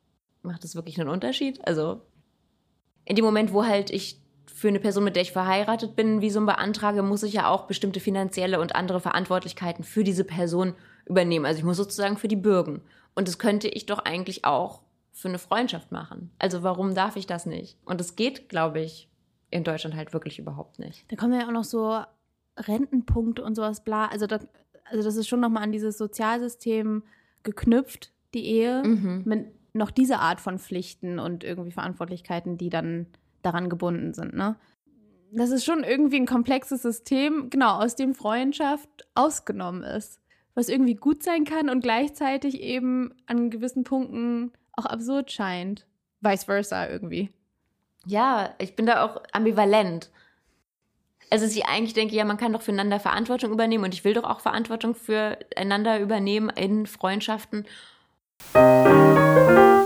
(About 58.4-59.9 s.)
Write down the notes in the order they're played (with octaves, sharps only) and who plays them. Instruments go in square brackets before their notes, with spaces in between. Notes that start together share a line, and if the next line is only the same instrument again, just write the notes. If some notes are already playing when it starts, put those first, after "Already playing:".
[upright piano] C3 [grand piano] D#5
[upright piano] D#3 G3 C#4 G4
[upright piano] D#3 [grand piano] C#5
[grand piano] C5
[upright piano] A#3 F4
[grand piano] G4